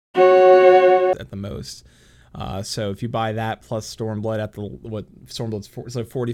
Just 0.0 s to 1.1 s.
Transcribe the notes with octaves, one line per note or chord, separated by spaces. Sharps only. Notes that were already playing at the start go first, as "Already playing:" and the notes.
F#4 C#5